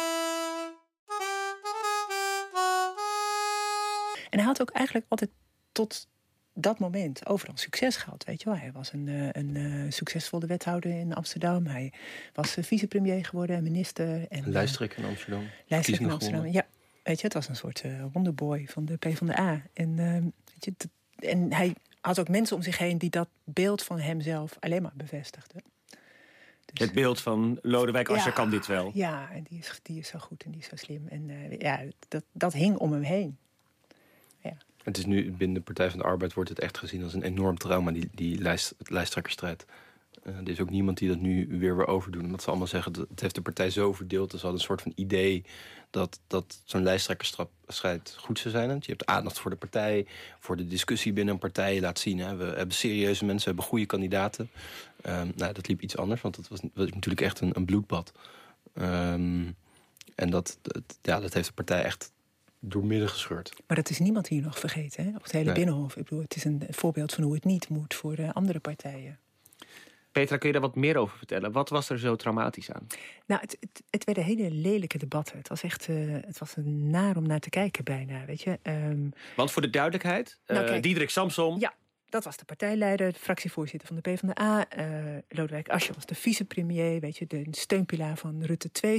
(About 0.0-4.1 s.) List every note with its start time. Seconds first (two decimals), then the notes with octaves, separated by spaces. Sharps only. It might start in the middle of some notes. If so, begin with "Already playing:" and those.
Already playing: E4
1.10 G#4
1.19 G4
1.64 G#4
1.73 A4
1.83 G#4
2.09 G4
2.54 F#4
2.98 G#4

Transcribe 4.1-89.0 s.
En hij had ook eigenlijk altijd tot dat moment overal succes gehad. Weet je wel. Hij was een, eh, een eh, succesvolle wethouder in Amsterdam. Hij was eh, vicepremier geworden, minister. En, lijsttrekker in Amsterdam. Lijsttrekker in Amsterdam. Ja, weet je, het was een soort eh, wonderboy van de PvdA. En, eh, weet je, en hij had ook mensen om zich heen die dat beeld van hemzelf alleen maar bevestigden. Dus, Het beeld van Lodewijk Asscher Ja. kan dit wel. Ja, en die is, die is zo goed en die is zo slim. En eh, ja, dat, dat hing om hem heen. Ja. Het is nu binnen de Partij van de Arbeid wordt het echt gezien als een enorm trauma, die, die lijst, het lijsttrekkerstrijd. Eh, er is ook niemand die dat nu weer wil overdoen. Omdat ze allemaal zeggen, dat het heeft de partij zo verdeeld. Dus ze hadden een soort van idee dat, dat zo'n lijsttrekkersstrijd goed zou zijn. Want je hebt aandacht voor de partij, voor de discussie binnen een partij. Je laat zien, hè, we hebben serieuze mensen, we hebben goede kandidaten. Ehm, nou, dat liep iets anders, want het was, was natuurlijk echt een, een bloedbad. Ehm, en dat, dat, ja, dat heeft de partij echt doormidden gescheurd. Maar dat is niemand hier nog vergeten. Hè? Op het hele Nee. Binnenhof. Ik bedoel, het is een voorbeeld van hoe het niet moet voor de andere partijen. Petra, kun je daar wat meer over vertellen? Wat was er zo traumatisch aan? Nou, het, het, het werden hele lelijke debatten. Het was echt eh, het was een naar om naar te kijken bijna, weet je. Ehm, Want voor de duidelijkheid, eh Nou. Diederik Samsom, ja, dat was de partijleider, de fractievoorzitter van de PvdA. eh Lodewijk Asscher was de vicepremier, weet je, de steunpilaar van Rutte 2.